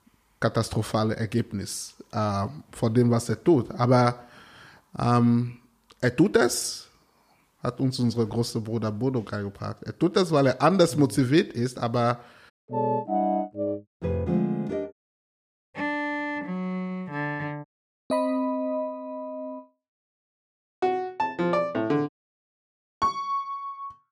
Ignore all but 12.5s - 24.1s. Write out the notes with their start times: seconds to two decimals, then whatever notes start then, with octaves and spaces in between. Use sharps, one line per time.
12.70 B2 G#3 A4 C#5 D5 A5
13.08 G3 D4 E4 D#5 F#5
13.54 G#2 D5
14.02 F2 A2 C3 G#4 B4
14.26 D3 F3 G#3 A3 C4
14.69 D4 G4 A#4 D5 D#5
15.76 D4
16.44 F#3
17.11 D3
18.10 C4 D#5 B5
20.82 F#4
21.20 A5
21.39 F3
21.53 D5
21.75 A2
21.90 D3
23.02 C#6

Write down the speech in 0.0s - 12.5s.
katastrophales Ergebnis äh, von dem, was er tut. Aber ähm, er tut es, hat uns unser großer Bruder Bodo gebracht. Er tut das, weil er anders motiviert ist, aber